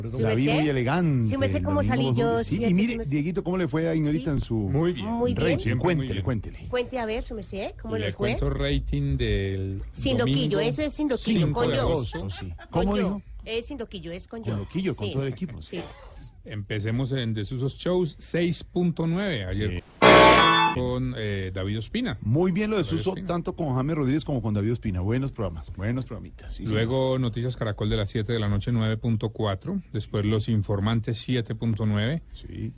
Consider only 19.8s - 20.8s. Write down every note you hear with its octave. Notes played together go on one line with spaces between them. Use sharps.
B1 E3 A3 A#3 D4 G#4 A4 C#6
E3 A5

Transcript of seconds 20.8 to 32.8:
con eh, David Ospina. Muy bien lo de David Suso, Ospina. tanto con Jaime Rodríguez como con David Ospina. Buenos programas, buenos programitas. sí, Luego Noticias Caracol de las 7 de la noche 9.4. Después Los Informantes 7.9. Sí.